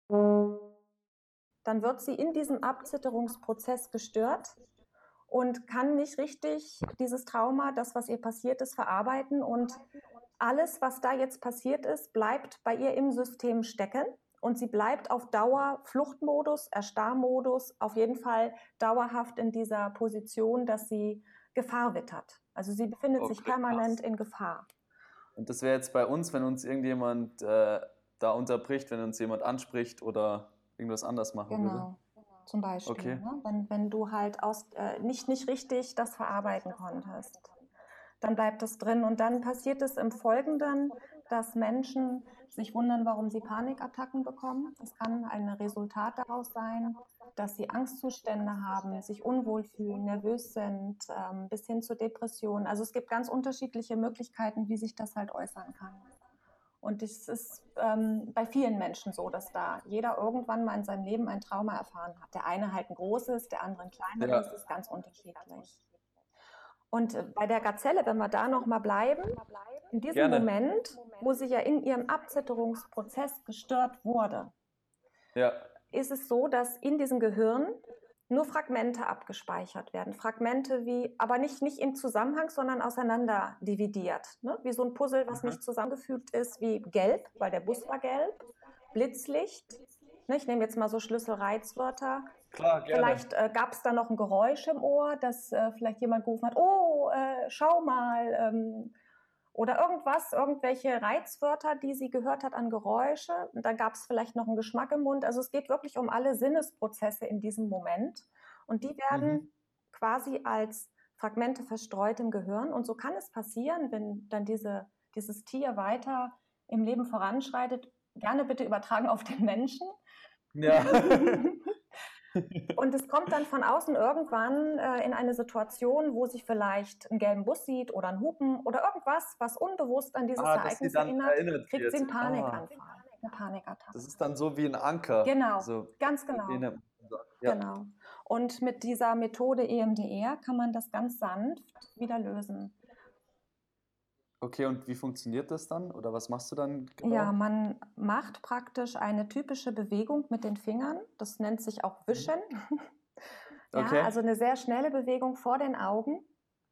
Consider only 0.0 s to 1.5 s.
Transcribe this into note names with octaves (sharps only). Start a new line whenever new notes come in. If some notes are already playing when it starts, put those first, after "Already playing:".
G#3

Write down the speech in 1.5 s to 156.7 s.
Dann wird sie in diesem Abzitterungsprozess gestört und kann nicht richtig dieses Trauma, das, was ihr passiert ist, verarbeiten. Und alles, was da jetzt passiert ist, bleibt bei ihr im System stecken. Und sie bleibt auf Dauer Fluchtmodus, Erstarrmodus, auf jeden Fall dauerhaft in dieser Position, dass sie Gefahr wittert. Also sie befindet okay, sich permanent krass. in Gefahr. Und das wäre jetzt bei uns, wenn uns irgendjemand äh, da unterbricht, wenn uns jemand anspricht oder irgendwas anders machen genau. würde. Zum Beispiel. Okay. Ne? Wenn, wenn du halt aus, äh, nicht, nicht richtig das verarbeiten konntest, dann bleibt es drin. Und dann passiert es im Folgenden, dass Menschen sich wundern, warum sie Panikattacken bekommen. Es kann ein Resultat daraus sein, dass sie Angstzustände haben, sich unwohl fühlen, nervös sind, ähm, bis hin zu Depressionen. Also es gibt ganz unterschiedliche Möglichkeiten, wie sich das halt äußern kann. Und es ist ähm, bei vielen Menschen so, dass da jeder irgendwann mal in seinem Leben ein Trauma erfahren hat. Der eine halt ein großes, der andere ein kleineres, ja. ist ganz unterschiedlich. Und äh, bei der Gazelle, wenn wir da nochmal bleiben, in diesem Gerne. Moment, wo sie ja in ihrem Abzitterungsprozess gestört wurde, ja. ist es so, dass in diesem Gehirn nur Fragmente abgespeichert werden. Fragmente wie, aber nicht, nicht im Zusammenhang, sondern auseinander dividiert. Ne? Wie so ein Puzzle, was nicht zusammengefügt ist, wie gelb, weil der Bus war gelb, Blitzlicht. Ne? Ich nehme jetzt mal so Schlüsselreizwörter. Klar, gerne. Vielleicht äh, gab es da noch ein Geräusch im Ohr, dass äh, vielleicht jemand gerufen hat, oh, äh, schau mal, ähm, oder irgendwas, irgendwelche Reizwörter, die sie gehört hat an Geräusche. Und dann gab es vielleicht noch einen Geschmack im Mund. Also es geht wirklich um alle Sinnesprozesse in diesem Moment. Und die werden mhm. quasi als Fragmente verstreut im Gehirn. Und so kann es passieren, wenn dann diese, dieses Tier weiter im Leben voranschreitet, gerne bitte übertragen auf den Menschen. Ja. Und es kommt dann von außen irgendwann äh, in eine Situation, wo sich vielleicht einen gelben Bus sieht oder ein Hupen oder irgendwas, was unbewusst an dieses ah, Ereignis erinnert, erinnert, kriegt sie einen Panikanfall, ah. eine Panikattacke. Das ist dann so wie ein Anker. Genau, so ganz genau. Ja. Genau. Und mit dieser Methode EMDR kann man das ganz sanft wieder lösen. Okay, und wie funktioniert das dann? Oder was machst du dann genau? Ja, man macht praktisch eine typische Bewegung mit den Fingern. Das nennt sich auch Wischen. ja, okay. also eine sehr schnelle Bewegung vor den Augen,